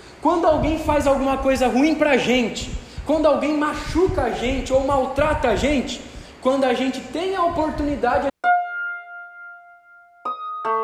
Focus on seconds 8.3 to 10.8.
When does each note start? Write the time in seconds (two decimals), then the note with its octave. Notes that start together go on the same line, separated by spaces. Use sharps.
8.44 F5
10.25 D#6
10.65 A3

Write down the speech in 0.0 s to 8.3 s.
Quando alguém faz alguma coisa ruim para a gente, quando alguém machuca a gente ou maltrata a gente, quando a gente tem a oportunidade, a